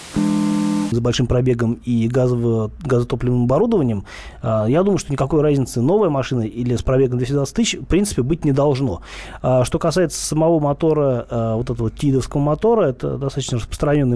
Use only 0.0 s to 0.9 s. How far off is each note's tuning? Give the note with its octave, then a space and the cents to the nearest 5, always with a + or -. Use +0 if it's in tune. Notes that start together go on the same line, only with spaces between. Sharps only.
E3 +35 G#3 +0 D4 +25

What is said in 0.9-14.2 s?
с большим пробегом и газово, газотопливным оборудованием. А, Я думаю, что никакой разницы новая машина или с пробегом 220 тысяч в принципе быть не должно. А Что касается самого мотора, а, вот этого тидовского мотора, это достаточно распространенный